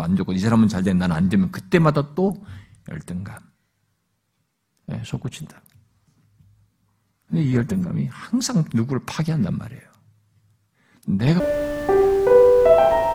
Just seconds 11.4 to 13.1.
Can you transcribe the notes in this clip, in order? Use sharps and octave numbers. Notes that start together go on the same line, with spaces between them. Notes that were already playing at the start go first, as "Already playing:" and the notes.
Already playing: D4
G4
B4
E5
G5
A#5